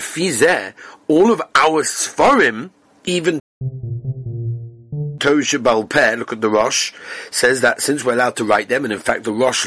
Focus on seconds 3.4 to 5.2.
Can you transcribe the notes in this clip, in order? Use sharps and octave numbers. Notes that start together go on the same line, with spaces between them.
C3
A#2
C3
A#2
D3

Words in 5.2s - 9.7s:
Torah Shabbal Peh, look at the Rosh, says that since we're allowed to write them, and in fact the Rosh